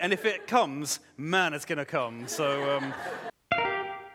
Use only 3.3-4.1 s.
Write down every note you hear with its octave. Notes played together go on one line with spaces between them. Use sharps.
F5
A#4
G4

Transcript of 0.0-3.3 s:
And if it comes, man, it's going to come. So um,